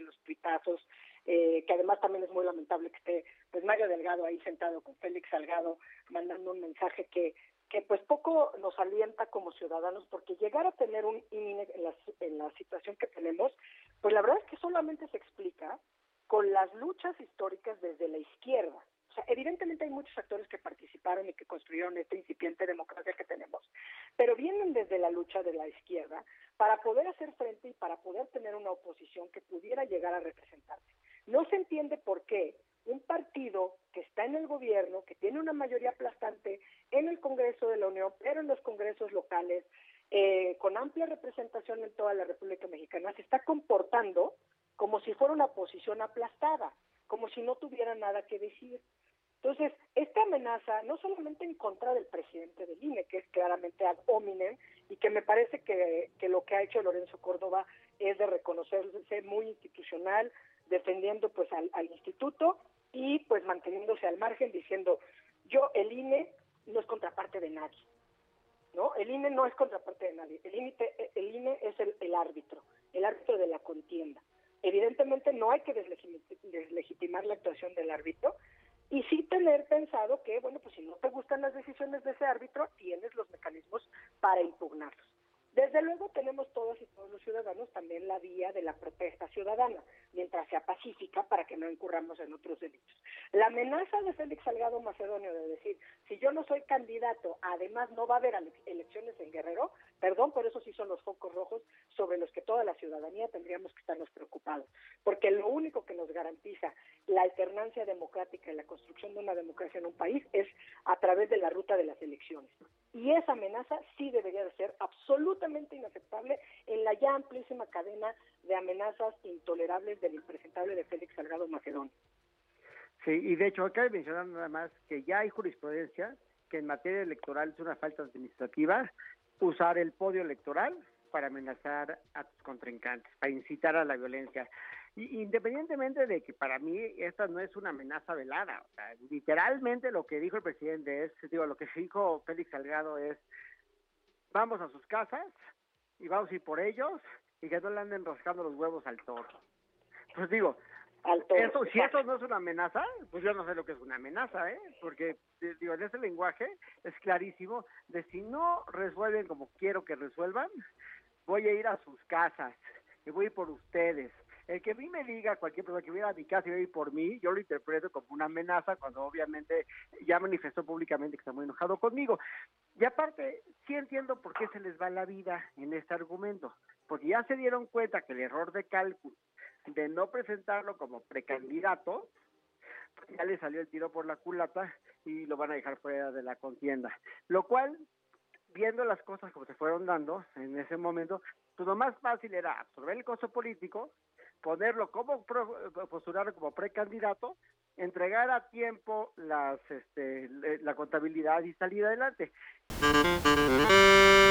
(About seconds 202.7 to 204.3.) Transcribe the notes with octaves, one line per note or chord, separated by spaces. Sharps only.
D3
D3
F3
D3
D3
C3
D3
A3
G3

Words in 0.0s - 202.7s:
los tuitazos, que además también es muy lamentable que esté pues Mario Delgado ahí sentado con Félix Salgado mandando un mensaje que que pues poco nos alienta como ciudadanos porque llegar a tener un INE en la, en la situación que tenemos, pues la verdad es que solamente se explica con las luchas históricas desde la izquierda. O sea, evidentemente hay muchos actores que participaron y que construyeron esta incipiente democracia que tenemos, pero vienen desde la lucha de la izquierda para poder hacer frente y para poder tener una oposición que pudiera llegar a representarse. No se entiende por qué un partido que está en el gobierno, que tiene una mayoría aplastante en el Congreso de la Unión, pero en los congresos locales, eh, con amplia representación en toda la República Mexicana, se está comportando como si fuera una posición aplastada, como si no tuviera nada que decir. Entonces, esta amenaza, no solamente en contra del presidente del INE, que es claramente ad hominem, y que me parece que, lo que ha hecho Lorenzo Córdoba es de reconocerse muy institucional, defendiendo pues al, instituto y pues manteniéndose al margen diciendo, yo, el INE no es contraparte de nadie, ¿no? El INE no es contraparte de nadie, el INE, el INE es el árbitro, el árbitro de la contienda. Evidentemente no hay que deslegitimar la actuación del árbitro y sí tener pensado que, bueno, pues si no te gustan las decisiones de ese árbitro, tienes los mecanismos para impugnarlos. Desde luego tenemos todos y todos los ciudadanos también la vía de la protesta ciudadana, mientras sea pacífica para que no incurramos en otros delitos. La amenaza de Félix Salgado Macedonio de decir, si yo no soy candidato, además no va a haber elecciones en Guerrero, perdón, pero eso sí son los focos rojos sobre los que toda la ciudadanía tendríamos que estarnos preocupados, porque lo único que nos garantiza la alternancia democrática y la construcción de una democracia en un país es a través de la ruta de las elecciones. Y esa amenaza sí debería de ser absolutamente inaceptable en la ya amplísima cadena de amenazas intolerables del impresentable de Félix Salgado Macedonio. Sí, y de hecho de mencionar nada más que ya hay jurisprudencia que en materia electoral es una falta administrativa usar el podio electoral para amenazar a tus contrincantes, para incitar a la violencia. Y, independientemente de que para mí esta no es una amenaza velada, o sea, literalmente lo que dijo el presidente es, digo, lo que dijo Félix Salgado es, vamos a sus casas y vamos a ir por ellos y que no le anden rascando los huevos al toro. Pues digo, eso, si eso no es una amenaza, pues yo no sé lo que es una amenaza, ¿eh? Porque, digo, en ese lenguaje es clarísimo de si no resuelven como quiero que resuelvan, voy a ir a sus casas y voy por ustedes. El que a mí me diga, cualquier persona que viera a mi casa y va por mí, yo lo interpreto como una amenaza cuando obviamente ya manifestó públicamente que está muy enojado conmigo. Y aparte, sí entiendo por qué se les va la vida en este argumento, porque ya se dieron cuenta que el error de cálculo de no presentarlo como precandidato, ya le salió el tiro por la culata y lo van a dejar fuera de la contienda. Lo cual, viendo las cosas como se fueron dando en ese momento, pues lo más fácil era absorber el costo político, ponerlo como postularlo como precandidato, entregar a tiempo las este, la contabilidad y salir adelante.